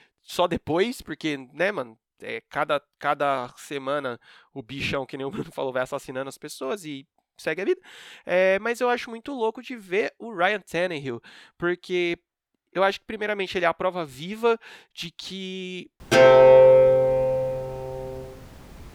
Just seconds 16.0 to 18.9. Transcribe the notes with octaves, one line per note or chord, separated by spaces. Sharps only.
C3 A3 C4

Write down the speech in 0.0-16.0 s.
só depois, porque, né, mano, é, cada, cada semana o bichão, que nem o Bruno falou, vai assassinando as pessoas e segue a vida. É, mas eu acho muito louco de ver o Ryan Tannehill, porque eu acho que, primeiramente, ele é a prova viva de que,